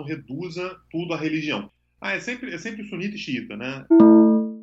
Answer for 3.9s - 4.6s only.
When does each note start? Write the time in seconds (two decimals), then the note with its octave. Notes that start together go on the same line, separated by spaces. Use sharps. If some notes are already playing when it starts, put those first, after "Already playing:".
Already playing: E4
4.00 A3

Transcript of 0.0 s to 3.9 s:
reduza tudo à religião. Ah, é sempre, é sempre sunita e xiita, né?